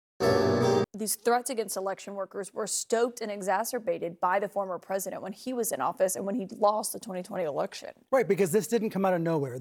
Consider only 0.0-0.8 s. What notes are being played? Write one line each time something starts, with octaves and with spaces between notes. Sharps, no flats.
B1 G2 A#2 C#4 E5 A5
G#3 D#4 G4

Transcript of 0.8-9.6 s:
these threats against election workers were stoked and exacerbated by the former president when he was in office and when he lost the 2020 election. Right, because this didn't come out of nowhere.